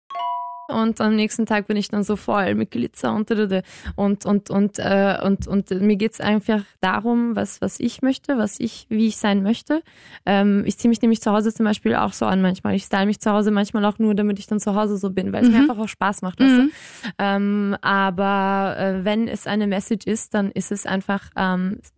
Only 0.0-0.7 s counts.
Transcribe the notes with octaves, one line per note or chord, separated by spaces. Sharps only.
F5 B5 C#6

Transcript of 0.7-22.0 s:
Und am nächsten Tag bin ich dann so voll mit Glitzer und und und und äh, und und mir geht's einfach darum, was was ich möchte, was ich wie ich sein möchte. Ähm, ich ziehe mich nämlich zu Hause zum Beispiel auch so an manchmal. Ich style mich zu Hause manchmal auch nur, damit ich dann zu Hause so bin, weil es mir einfach auch Spaß macht. Weißt du? Ähm, aber äh, wenn es eine Message ist, dann ist es einfach ähm,